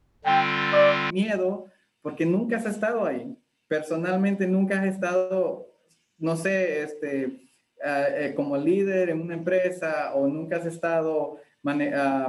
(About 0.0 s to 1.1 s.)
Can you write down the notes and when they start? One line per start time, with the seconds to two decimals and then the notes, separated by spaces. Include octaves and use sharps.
0.24 D3 G3 C4 F4 G5
0.73 D5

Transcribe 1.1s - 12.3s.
miedo porque nunca has estado ahí. Personalmente nunca has estado, no sé, este, eh, como líder en una empresa o nunca has estado,